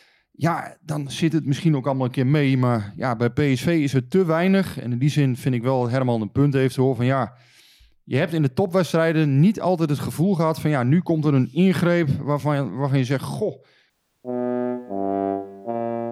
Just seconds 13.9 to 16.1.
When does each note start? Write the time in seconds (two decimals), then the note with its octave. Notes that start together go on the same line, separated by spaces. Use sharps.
14.27 B2
14.89 G2
15.67 A#2